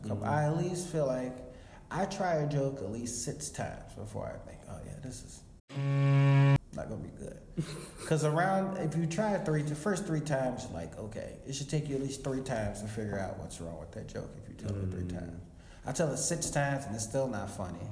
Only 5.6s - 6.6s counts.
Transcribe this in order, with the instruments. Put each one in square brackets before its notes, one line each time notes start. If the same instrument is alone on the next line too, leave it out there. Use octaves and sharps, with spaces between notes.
[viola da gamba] C#3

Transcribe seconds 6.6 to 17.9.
not gonna be good. Because around, if you try it three, the first three times, you're like, okay, it should take you at least three times to figure out what's wrong with that joke. If you tell it three times, I tell it six times and it's still not funny.